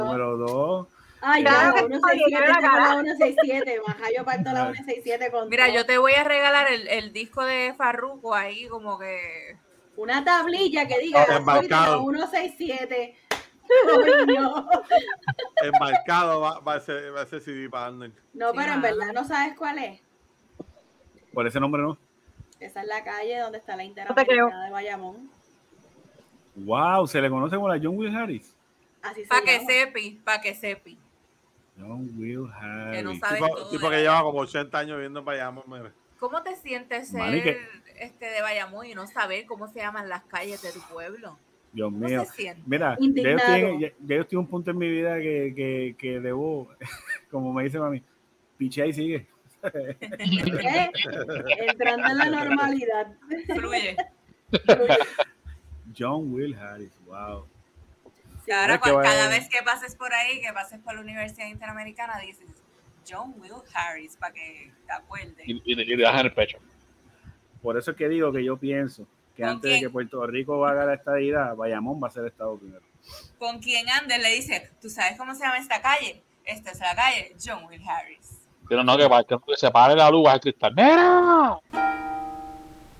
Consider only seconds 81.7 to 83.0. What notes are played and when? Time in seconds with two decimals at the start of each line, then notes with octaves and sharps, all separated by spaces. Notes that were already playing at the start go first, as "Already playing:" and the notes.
81.73 D#4 E4 A#4 G5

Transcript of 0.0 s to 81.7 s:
número 2. Ay, Claro ya, que 167, estoy, tengo cara. la 167, maja, yo parto la 167 con Mira, todo. yo te voy a regalar el, el disco de Farruko ahí como que... Una tablilla que diga Ah, embarcado. 167. Coño. Embarcado va, va a ser, va a ser CD para Arnold. No, Sí, pero en verdad no sabes cuál es. Por ese nombre no. Esa es la calle donde está la te creo. Interamericana de Bayamón. Wow, se le conoce como la John Will Harris. Así se Para que sepi, para que sepi. John Will Que no Harris. sabe Tipo, todo tipo que lleva como 80 años viviendo en Bayamón, mira. ¿Cómo te sientes ser Mani, que- este de Bayamón y no saber cómo se llaman las calles de tu pueblo? Dios ¿Cómo mío. se? Mira, ya yo, estoy en, ya- ya yo estoy en un punto en mi vida que, que, que debo, como me dice mami, pichea y sigue. Entrando en la normalidad. Fluye. John Will Harris, wow. Y ahora cada vez que pases por ahí, que pases por la Universidad Interamericana, dices John Will Harris para que te acuerdes. Y, y, y le das en el pecho. Por eso es que digo que yo pienso que ¿Con antes de que Puerto Rico haga la estadidad, Bayamón va a ser Estado primero. Con quien andes le dice, ¿tú sabes cómo se llama esta calle? Esta es la calle John Will Harris. Pero no, que, para que se pare la luz al cristal. ¡Mira!